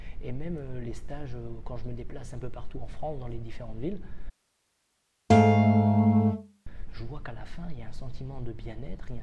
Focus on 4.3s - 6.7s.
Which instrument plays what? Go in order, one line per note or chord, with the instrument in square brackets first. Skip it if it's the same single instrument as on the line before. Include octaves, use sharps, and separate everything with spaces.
[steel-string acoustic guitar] G#2 F5 [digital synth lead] A3